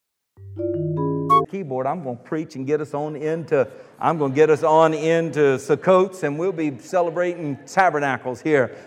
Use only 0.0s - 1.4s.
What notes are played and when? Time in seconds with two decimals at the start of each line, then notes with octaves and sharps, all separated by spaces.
0.37 G2
0.56 E4 F4 D5
0.74 D#3
0.97 C#4 G#4 B5
1.30 G4 A4 F5 C#6